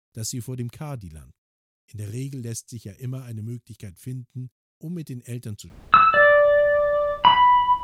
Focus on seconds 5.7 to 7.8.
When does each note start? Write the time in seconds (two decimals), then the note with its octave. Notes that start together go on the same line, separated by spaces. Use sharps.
5.94 E6
6.14 D5
7.25 B5